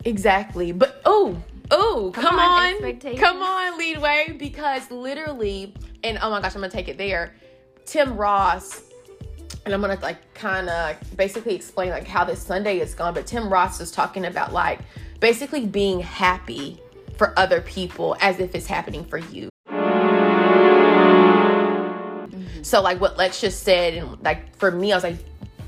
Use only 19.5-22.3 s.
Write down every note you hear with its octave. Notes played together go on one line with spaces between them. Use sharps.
F#3 G#3 A3 D4 F4 F#4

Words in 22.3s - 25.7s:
Mm-hmm. So like what Lex just said, and like for me, I was like,